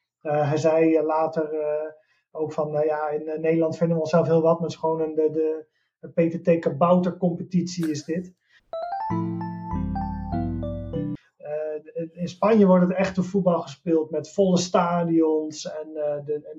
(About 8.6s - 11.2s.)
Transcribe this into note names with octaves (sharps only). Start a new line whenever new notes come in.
E5
F5
G5
A5
A2 F3 A3 E4 B5
A5
G1 F2 E3 G3 C4 B5
G5
A5
A1 G2 F3 B3 E4 F5
D5
C3 E3 G3 D4 B4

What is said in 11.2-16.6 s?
Uh, in Spanje wordt het echte voetbal gespeeld met volle stadions en, uh, de, en